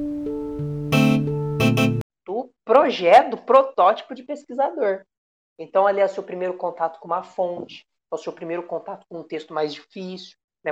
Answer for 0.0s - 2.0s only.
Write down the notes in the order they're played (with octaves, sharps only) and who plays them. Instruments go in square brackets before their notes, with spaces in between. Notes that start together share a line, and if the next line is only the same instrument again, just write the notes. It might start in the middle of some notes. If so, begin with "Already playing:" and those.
Already playing: [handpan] D4
A4
D3
[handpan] D3 [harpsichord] A3 C4
[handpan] A4
[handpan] A#2 [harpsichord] A3 C4
[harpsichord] A3 C4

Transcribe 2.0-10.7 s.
do projeto, do protótipo de pesquisador. Então, ali é o seu primeiro contato com uma fonte, é o seu primeiro contato com um texto mais difícil, né?